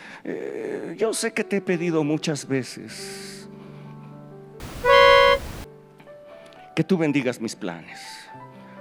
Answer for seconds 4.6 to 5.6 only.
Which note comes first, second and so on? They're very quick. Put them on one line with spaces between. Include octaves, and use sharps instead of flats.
B4 C#5 C6